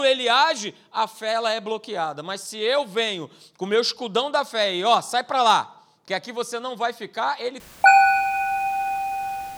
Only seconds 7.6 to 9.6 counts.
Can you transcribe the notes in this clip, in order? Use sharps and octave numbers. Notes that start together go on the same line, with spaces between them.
G5 F#6 D#7